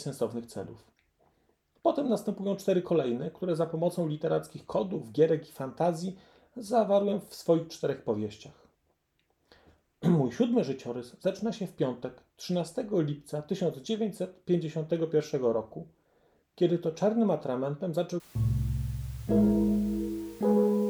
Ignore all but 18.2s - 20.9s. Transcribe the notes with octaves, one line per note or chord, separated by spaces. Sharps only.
C2 A2
A1 G#3 E4 A#4
G#3 G#4 B4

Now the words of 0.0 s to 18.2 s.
sensownych celów. Potem następują cztery kolejne, które za pomocą literackich kodów, gierek i fantazji zawarłem w swoich czterech powieściach. Mój siódmy życiorys zaczyna się w piątek, 13 lipca 1951 roku, kiedy to czarnym atramentem zaczął